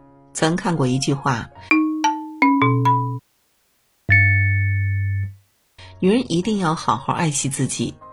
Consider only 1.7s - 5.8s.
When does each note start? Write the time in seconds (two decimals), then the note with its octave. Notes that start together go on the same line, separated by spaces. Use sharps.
1.71 D#4
2.04 A5
2.42 C#4
2.62 B2
2.85 B5
4.09 G2 A6 C#7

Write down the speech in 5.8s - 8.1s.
女人一定要好好爱惜自己，